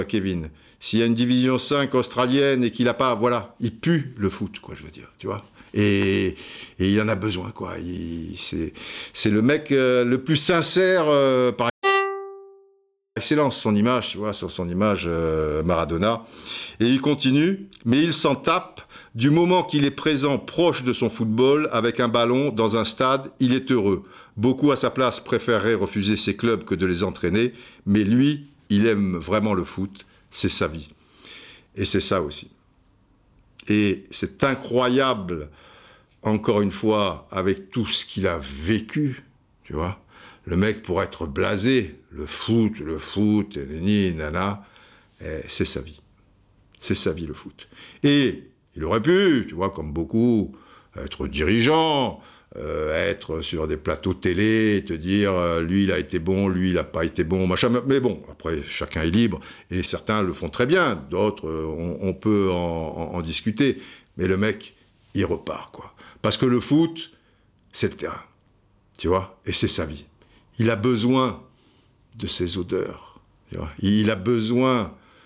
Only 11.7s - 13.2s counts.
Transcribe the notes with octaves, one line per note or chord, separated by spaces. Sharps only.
G4